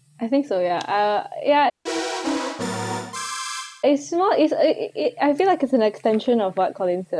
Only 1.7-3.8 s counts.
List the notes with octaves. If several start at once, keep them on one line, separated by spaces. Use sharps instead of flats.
E4 F#4 A#4 B4 G5
C4 C#4 D#4 E4 B4
A2 F#3 B3 A#4 A6
C6 D6 E6 G6 G#6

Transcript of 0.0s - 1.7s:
I think so. Yeah. Uh. Yeah.